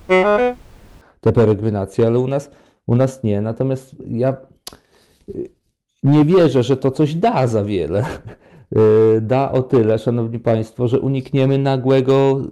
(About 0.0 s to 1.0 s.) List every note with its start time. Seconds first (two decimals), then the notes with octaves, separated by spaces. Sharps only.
0.10 F#3
0.24 G#3
0.38 B3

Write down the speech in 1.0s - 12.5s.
te peregrinacje, ale u nas, u nas nie. Natomiast ja y, nie wierzę, że to coś da za wiele. Y, da o tyle, Szanowni Państwo, że unikniemy nagłego